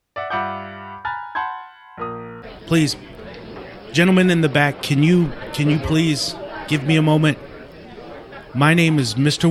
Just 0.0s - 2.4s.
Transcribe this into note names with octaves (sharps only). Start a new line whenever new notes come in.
D5 E5 F#5
G2 F4 E5 F#5 D6 G6
G#5 A#5 B5 F6 F#6 A6
F#5 A5 B5 C6 G6 G#6
A#1 A#3 D#6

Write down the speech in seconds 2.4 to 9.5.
Please, gentlemen in the back, can you can you please give me a moment? My name is Mr.